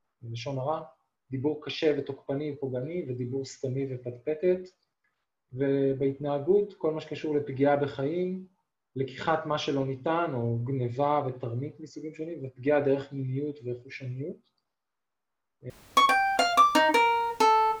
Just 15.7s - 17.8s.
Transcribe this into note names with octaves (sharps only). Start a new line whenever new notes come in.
C#6
G5
F5
D6
D#4
A#4
A4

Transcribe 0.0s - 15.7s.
בלשון הרע, דיבור קשה ותוקפני ופוגעני, ודיבור סתמי ופטפטת. ובהתנהגות, כל מה שקשור לפגיעה בחיים, לקיחת מה שלא ניתן, או גניבה ותרמית מסוגים שונים, ופגיעה דרך מיניות וחושניות.